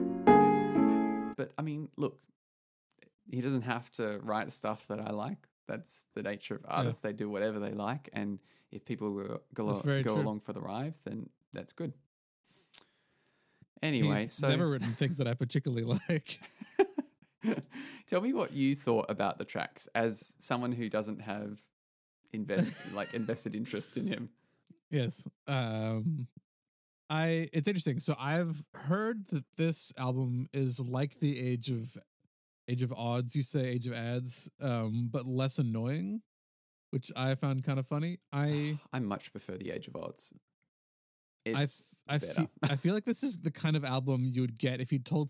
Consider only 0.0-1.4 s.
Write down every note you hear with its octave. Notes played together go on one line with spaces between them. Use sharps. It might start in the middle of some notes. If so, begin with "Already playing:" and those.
Already playing: F#3 A#3 C#4 F4
D3 G3 A#3 D4 G4 G#4
A3 C#4 E4